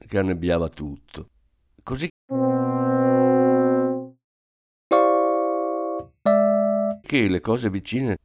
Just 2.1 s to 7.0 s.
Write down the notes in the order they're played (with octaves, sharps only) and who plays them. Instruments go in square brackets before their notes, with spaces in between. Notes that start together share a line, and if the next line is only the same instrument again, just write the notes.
[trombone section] B2 C4
[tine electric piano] E4 G4 C5 D5 F5 C#6
G#3 D5 E5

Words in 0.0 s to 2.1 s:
che annebbiava tutto, così